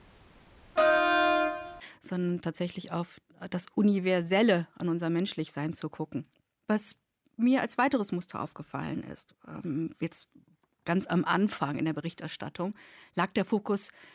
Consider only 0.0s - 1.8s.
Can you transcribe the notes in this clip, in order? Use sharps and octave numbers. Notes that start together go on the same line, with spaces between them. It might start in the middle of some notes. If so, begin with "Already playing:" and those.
D#4 F4 F#6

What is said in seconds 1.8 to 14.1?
sondern tatsächlich auf das Universelle an unser Menschlichsein zu gucken. Was mir als weiteres Muster aufgefallen ist, ähm, jetzt ganz am Anfang in der Berichterstattung, lag der Fokus